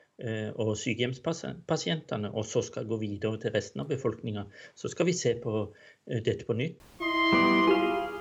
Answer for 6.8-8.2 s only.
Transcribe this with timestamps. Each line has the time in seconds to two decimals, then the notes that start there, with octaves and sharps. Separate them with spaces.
7.01 E4 D#5 C6
7.33 G3 B3 D5
7.67 F4 G4 G#4 F5